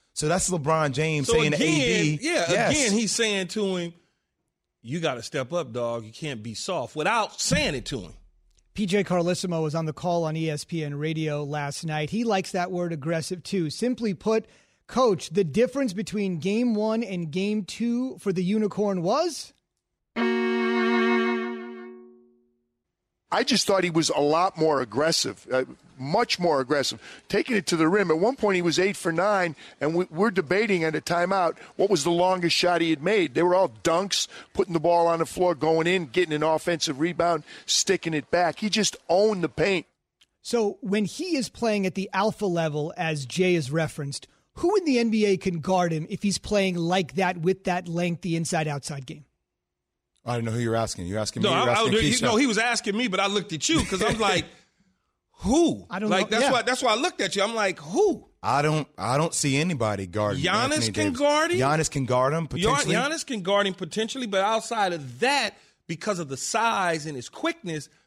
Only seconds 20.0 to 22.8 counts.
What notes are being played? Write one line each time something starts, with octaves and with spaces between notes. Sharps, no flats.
A#3 F#4